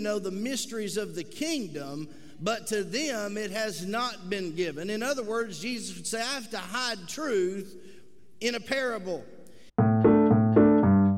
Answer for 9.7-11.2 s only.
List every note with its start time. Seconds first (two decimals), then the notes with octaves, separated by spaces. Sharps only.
9.78 A2
10.04 A3 D4
10.31 A2
10.56 A3 D4
10.83 G2